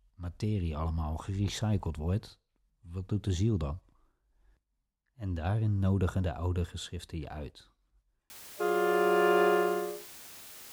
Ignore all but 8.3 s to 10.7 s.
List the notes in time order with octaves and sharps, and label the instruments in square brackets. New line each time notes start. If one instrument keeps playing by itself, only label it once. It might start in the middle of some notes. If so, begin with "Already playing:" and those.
[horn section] F#3 F4 G#4 D5